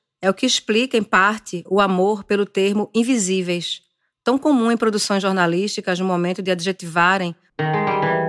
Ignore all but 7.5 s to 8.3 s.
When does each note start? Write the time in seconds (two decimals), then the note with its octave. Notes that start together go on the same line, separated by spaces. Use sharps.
7.59 D#3
7.73 G#3
7.87 G3
8.02 E3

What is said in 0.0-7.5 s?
é o que explica, em parte, o amor pelo termo invisíveis, tão comum em produções jornalísticas no momento de adjetivarem